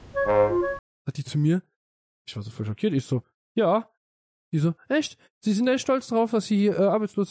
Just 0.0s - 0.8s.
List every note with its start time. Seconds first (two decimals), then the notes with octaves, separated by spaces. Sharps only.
0.16 C#5
0.26 G#2 C5
0.49 F4
0.62 C#5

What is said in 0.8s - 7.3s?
Sagt die zu mir. Ich war so voll schockiert. Ich so, ja. Die so, echt? Sie sind echt stolz drauf, dass sie äh, arbeitslos